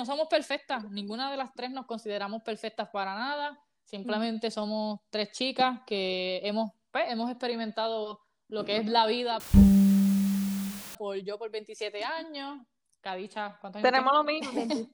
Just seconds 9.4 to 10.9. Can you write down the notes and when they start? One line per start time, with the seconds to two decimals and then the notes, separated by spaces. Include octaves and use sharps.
9.54 G3